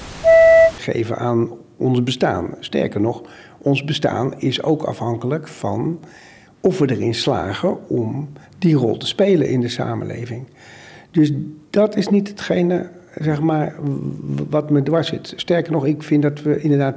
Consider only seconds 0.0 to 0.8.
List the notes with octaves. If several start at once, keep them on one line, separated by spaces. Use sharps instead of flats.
E5